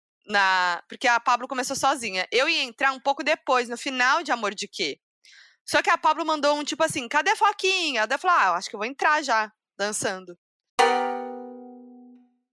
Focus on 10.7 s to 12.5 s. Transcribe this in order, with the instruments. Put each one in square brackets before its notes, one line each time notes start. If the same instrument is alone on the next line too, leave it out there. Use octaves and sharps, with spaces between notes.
[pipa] B3 G4 A#4 F#5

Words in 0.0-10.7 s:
na. Porque a Pablo começou sozinha. Eu ia entrar um pouco depois, no final de Amor de Quê? Só que a Pablo mandou um tipo assim: cadê a Foquinha? Eu falei: ah, eu acho que eu vou entrar já, dançando.